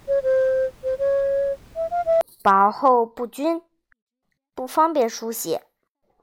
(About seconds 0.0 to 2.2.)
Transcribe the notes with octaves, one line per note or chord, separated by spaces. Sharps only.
C#5
C5
C5
C#5
E5
F5
E5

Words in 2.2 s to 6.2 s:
薄厚不均，不方便书写，